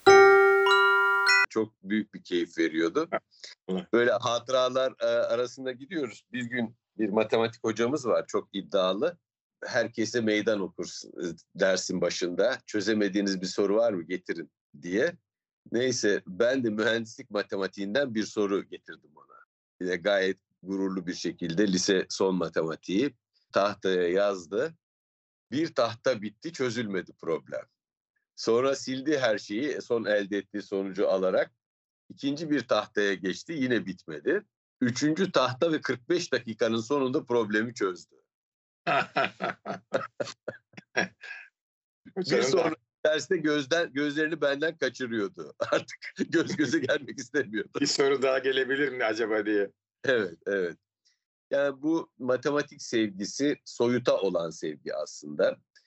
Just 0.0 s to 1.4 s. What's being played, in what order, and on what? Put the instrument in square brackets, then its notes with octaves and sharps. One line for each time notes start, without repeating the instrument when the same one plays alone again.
[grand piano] G4 [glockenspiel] F6 A#6 C#7
[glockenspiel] B5 D6 F6
F#6 B6 D#7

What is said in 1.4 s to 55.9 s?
Çok büyük bir keyif veriyordu. Böyle hatıralar e, arasında gidiyoruz. Bir gün bir matematik hocamız var çok iddialı. Herkese meydan okursun e, dersin başında. Çözemediğiniz bir soru var mı getirin diye. Neyse ben de mühendislik matematiğinden bir soru getirdim ona. Yine gayet gururlu bir şekilde lise son matematiği tahtaya yazdı. Bir tahta bitti çözülmedi problem. Sonra sildi her şeyi son elde ettiği sonucu alarak ikinci bir tahtaya geçti yine bitmedi. Üçüncü tahta ve 45 dakikanın sonunda problemi çözdü. bir sonra derste gözden gözlerini benden kaçırıyordu. Artık göz göze gelmek istemiyordu. Bir soru daha gelebilir mi acaba diye. Evet, evet. Yani bu matematik sevgisi soyuta olan sevgi aslında.